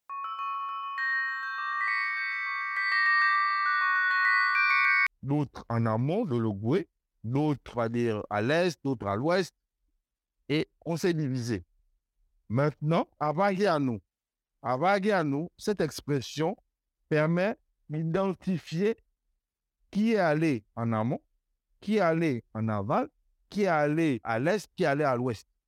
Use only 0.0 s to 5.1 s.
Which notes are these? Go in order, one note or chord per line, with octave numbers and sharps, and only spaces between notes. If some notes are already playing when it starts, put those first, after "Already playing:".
C#6
E6
C#6
C#6
E6
C#6
G6 A#6
G6
G6
G6
D6
G6
B6
C#6 C#7
G6
G6
G6
C#6
G6
G6 B6
D6 A#6
D6 A#6
D6 G6
G6
D6
F#6
C#6
F#6
C#6 A#6
C#6 B6
F#6
G6 D7
C#6 C#7
G6 C#7